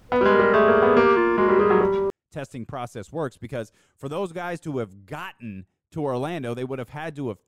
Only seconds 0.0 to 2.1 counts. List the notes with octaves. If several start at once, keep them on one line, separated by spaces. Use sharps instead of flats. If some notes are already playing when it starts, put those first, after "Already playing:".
B3 B4
G3
G#3
A#4
G3
A3 G#4
A#3
B3
A#3 G4
F4
G#3 F#4
G3
G3 G#4
F#3
G3